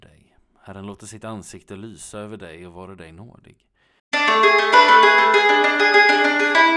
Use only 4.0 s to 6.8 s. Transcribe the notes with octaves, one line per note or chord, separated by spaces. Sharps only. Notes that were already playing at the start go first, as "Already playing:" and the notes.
D4
A3
G#4
A3
D4 B4
A3
G#4
A3
G#4
D4
D4
G#4
G#4
D4
D4
G#4
E4